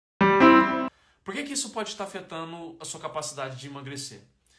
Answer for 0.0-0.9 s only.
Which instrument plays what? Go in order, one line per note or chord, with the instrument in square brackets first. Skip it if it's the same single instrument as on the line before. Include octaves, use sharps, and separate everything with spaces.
[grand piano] G3
C4 E4